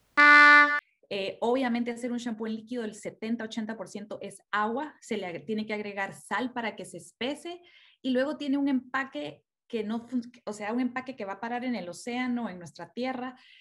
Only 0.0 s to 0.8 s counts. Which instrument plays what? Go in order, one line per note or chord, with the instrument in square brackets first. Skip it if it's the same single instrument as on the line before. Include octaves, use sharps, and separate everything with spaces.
[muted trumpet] D4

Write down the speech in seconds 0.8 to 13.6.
Eh, obviamente hacer un shampoo en líquido del 70-80% es agua, se le tiene que agregar sal para que se espese y luego tiene un empaque que no, o sea, un empaque que va a parar en el océano, en nuestra tierra.